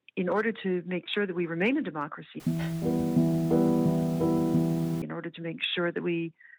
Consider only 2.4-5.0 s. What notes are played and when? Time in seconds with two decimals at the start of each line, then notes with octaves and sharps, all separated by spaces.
2.46 E3
2.82 G3 B3 E4 B4
3.16 E3
3.50 G3 B3 E4 B4
3.85 E3
4.20 G3 B3 E4 B4
4.54 E3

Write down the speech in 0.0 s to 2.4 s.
in order to make sure that we remain a democracy,